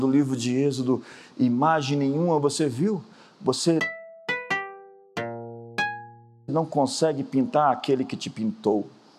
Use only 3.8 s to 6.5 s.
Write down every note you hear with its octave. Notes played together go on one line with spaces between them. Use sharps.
E5
B4
G4
A#2
G#5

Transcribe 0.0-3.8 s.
do livro de Êxodo: imagem nenhuma você viu, você